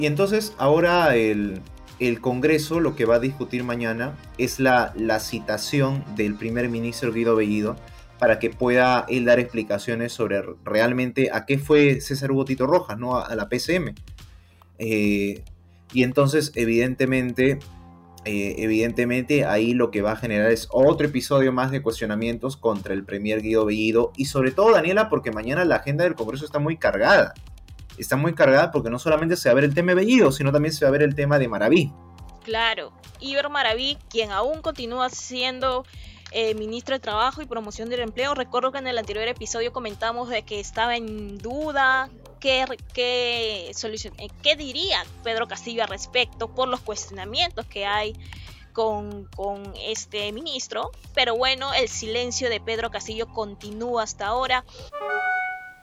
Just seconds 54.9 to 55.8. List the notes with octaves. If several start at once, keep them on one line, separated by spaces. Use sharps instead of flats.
D5
G#4
F#5